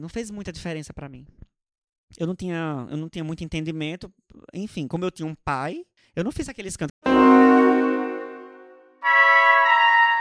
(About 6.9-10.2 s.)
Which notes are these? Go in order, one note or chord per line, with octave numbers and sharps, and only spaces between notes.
C4 D#4 F#4 A#4
C#5 E5 B5
A#5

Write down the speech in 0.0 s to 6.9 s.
Não fez muita diferença pra mim. Eu não tinha, eu não tinha muito entendimento. Enfim, como eu tinha um pai, eu não fiz aquele escândalo.